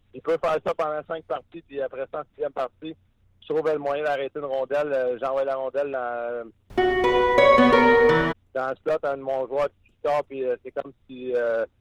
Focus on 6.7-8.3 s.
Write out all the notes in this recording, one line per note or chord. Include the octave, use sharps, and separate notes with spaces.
F#4
B4
C#5
B3
A#4
E3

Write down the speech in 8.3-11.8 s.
dans le slot un de mon joueur qui sort, puis euh, c'est comme si euh,